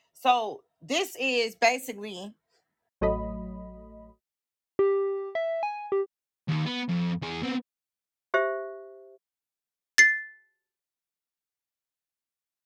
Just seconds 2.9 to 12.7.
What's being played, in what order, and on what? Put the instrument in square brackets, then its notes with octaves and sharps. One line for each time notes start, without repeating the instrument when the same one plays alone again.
[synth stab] A1 F#3 A3 D#5 B5
[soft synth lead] G4
E5
G#5
G4
[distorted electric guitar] D#2 D#3
B3
F2
E2 G#4
B3 C4
[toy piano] G4 C5 E5
[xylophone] A6 C7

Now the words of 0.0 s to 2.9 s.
So this is basically